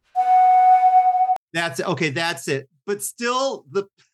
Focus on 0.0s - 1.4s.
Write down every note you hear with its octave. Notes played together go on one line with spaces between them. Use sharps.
F#5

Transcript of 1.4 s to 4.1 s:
That's. Okay, that's it. But still, the